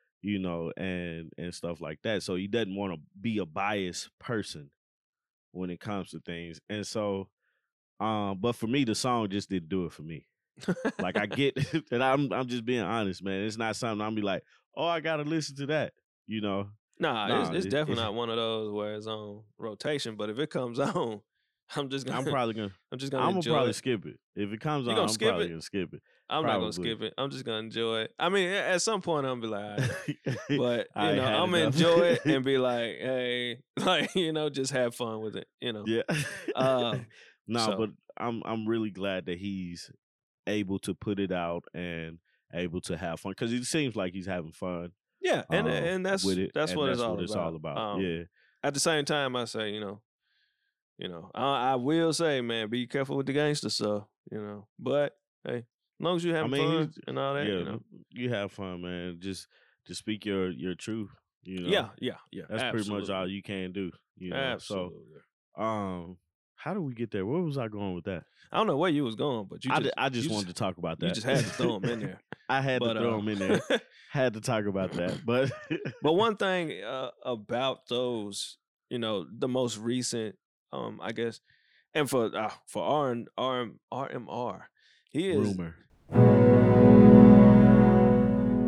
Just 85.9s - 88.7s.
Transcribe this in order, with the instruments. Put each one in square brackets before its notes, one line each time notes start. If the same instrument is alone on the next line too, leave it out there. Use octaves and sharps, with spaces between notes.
[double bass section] A1 B2 F#3 G#3 B3